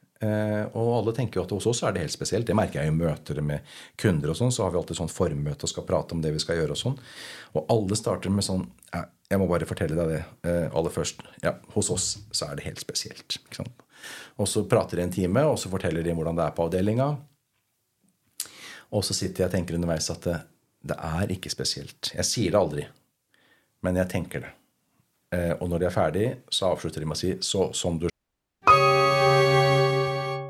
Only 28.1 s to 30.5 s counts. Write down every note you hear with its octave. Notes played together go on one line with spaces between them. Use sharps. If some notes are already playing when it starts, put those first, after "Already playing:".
C#3 G4 C#5 C#6 D#6